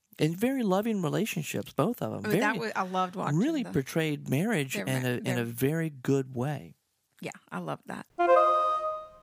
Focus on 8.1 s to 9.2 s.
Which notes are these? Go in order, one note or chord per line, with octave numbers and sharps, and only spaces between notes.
F4
C5
D#5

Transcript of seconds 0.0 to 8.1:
And very loving relationships, both of them. very, that was, I loved watching. Really them. portrayed marriage in a in a very good way. Yeah, I love that.